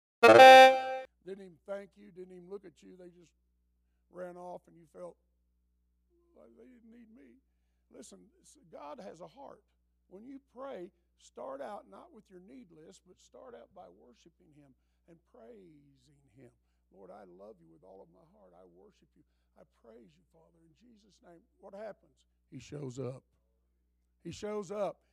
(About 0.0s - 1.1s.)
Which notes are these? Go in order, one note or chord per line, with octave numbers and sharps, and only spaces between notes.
A#3
A2
A#2
C4